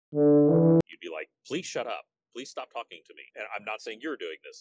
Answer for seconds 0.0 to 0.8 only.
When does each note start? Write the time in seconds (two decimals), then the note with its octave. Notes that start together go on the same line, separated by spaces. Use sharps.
0.15 D3
0.49 E3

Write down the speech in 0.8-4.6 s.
You'd be like, please shut up. Please stop talking to me. And I'm not saying you're doing this.